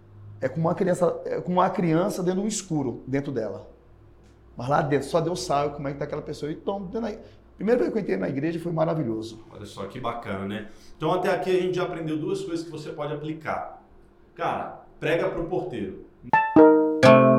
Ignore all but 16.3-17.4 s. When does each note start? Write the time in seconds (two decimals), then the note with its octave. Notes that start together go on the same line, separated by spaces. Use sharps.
16.33 A5
16.56 D#4 A#4
17.03 C3 A3